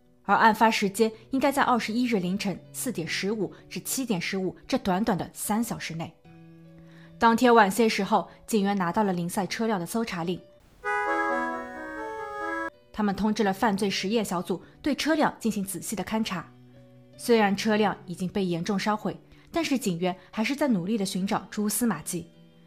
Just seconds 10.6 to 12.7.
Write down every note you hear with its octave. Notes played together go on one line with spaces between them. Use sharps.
G#4 B4
E4 C#5
B3 C#5
F#4
D#4
A4
G#4
E4